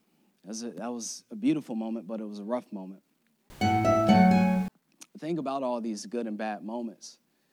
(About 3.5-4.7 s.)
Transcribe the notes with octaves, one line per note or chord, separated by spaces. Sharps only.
A2 F#5
E5
F#3 A3 F#5
G#5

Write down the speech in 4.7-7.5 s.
Think about all these good and bad moments,